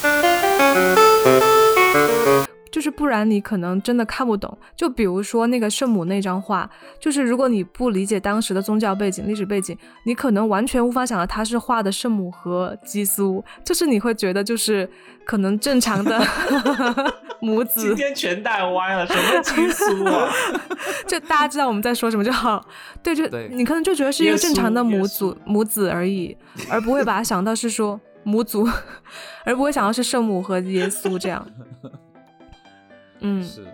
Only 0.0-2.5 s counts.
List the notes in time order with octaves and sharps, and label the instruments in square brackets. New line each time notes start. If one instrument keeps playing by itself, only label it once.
[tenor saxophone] D4
F4
G4
C#4
F#3
A4
C3
A4
F#4
D3
A#3
C#3